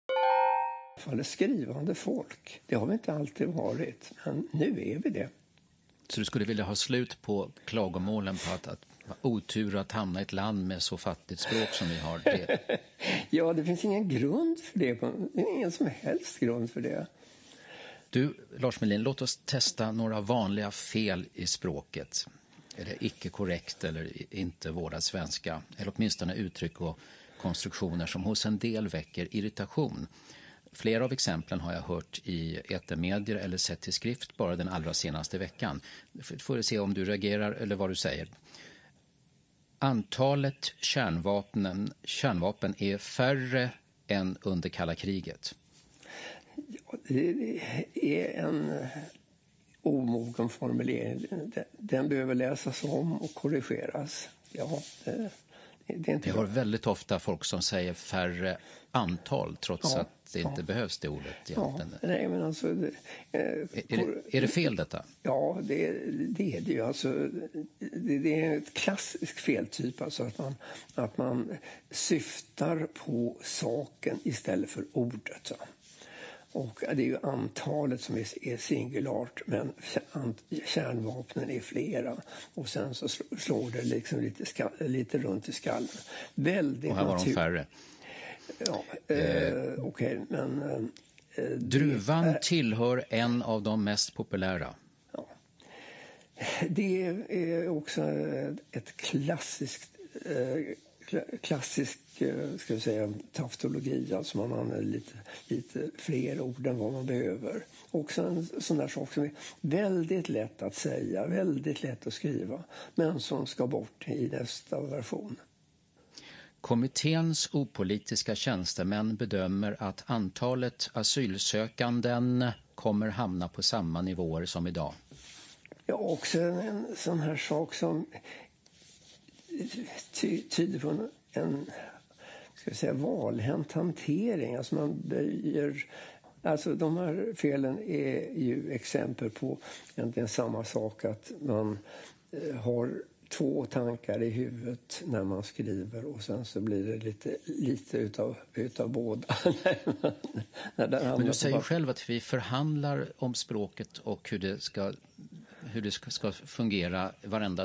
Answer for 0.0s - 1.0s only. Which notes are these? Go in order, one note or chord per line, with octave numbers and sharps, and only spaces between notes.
C5
A5
G5
A#5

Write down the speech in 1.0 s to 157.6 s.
fall ett skrivande folk. Det har vi inte alltid varit, men nu är vi det. Så du skulle vilja ha slut på klagomålen på att, att otur att hamna i ett land med så fattigt språk som vi har? Det... ja, det finns ingen grund för det. Det är ingen som helst grund för det. Du, Lars Melin, låt oss testa några vanliga fel i språket eller icke korrekt eller inte vårdad svenska, eller åtminstone uttryck och konstruktioner som hos en del väcker irritation. Flera av exemplen har jag hört i etermedier eller sett i skrift bara den allra senaste veckan. Får se om du reagerar eller vad du säger. Antalet kärnvapen, kärnvapen är färre än under kalla kriget. Ja, det är en omogen formulering. Den behöver läsas om och korrigeras. Ja, det, det är inte Vi har väldigt ofta folk som säger färre antal trots ja, att det inte ja. behövs det ordet egentligen. Ja, nej, men alltså, det, eh, är, det, är det fel detta? Ja, det, det är det ju. Alltså, det, det, är ett klassisk feltyp, alltså att man, att man syftar på saken istället för ordet. Så. Och det är ju antalet som är, singulart men kärnvapnen är flera. Och sen så slår det liksom lite, skall, lite runt i skallen. Väldigt Och här var de färre. Ja, eh, eh, okej, okay, men... Eh, druvan är, tillhör en av de mest populära. Ja. Det är också ett klassiskt, klassiskt Eh, ska vi säga, taftologi, alltså man använder lite, lite fler ord än vad man behöver. Också en sån där sak som är väldigt lätt att säga, väldigt lätt att skriva, men som ska bort i nästa version. Kommitténs opolitiska tjänstemän bedömer att antalet asylsökanden kommer hamna på samma nivåer som idag. Ja, också en, en sån här sak som ty, tyder på en, en ska säga, valhänt hantering. Alltså man böjer Alltså de här felen är ju exempel på egentligen samma sak att man eh, har två tankar i huvudet när man skriver och sen så blir det lite, lite utav, utav båda. Men du säger själv att vi förhandlar om språket och hur det ska hur det ska, fungera varenda